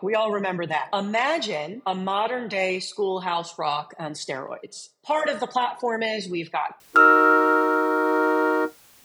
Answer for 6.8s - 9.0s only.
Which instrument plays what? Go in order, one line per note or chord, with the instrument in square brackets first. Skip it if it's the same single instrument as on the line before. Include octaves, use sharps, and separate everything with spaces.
[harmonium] D#4 F#4 A#4 [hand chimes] E6 F6